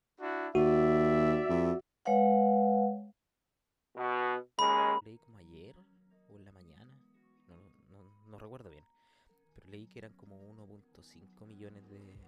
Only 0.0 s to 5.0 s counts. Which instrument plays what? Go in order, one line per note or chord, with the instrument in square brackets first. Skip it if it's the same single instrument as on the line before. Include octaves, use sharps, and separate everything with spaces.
[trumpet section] D4 E4 F#4
[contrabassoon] D#2 [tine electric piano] F#4 [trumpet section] D5 E5
[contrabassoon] F2
[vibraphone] G#3 B4 C#5 F5 F#5
[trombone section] B2
[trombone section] D#2 G#3 C#4 [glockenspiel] B5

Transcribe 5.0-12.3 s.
leí como ayer o en la mañana. No, no, no recuerdo bien. Pero leí que eran como 1.5 millones de,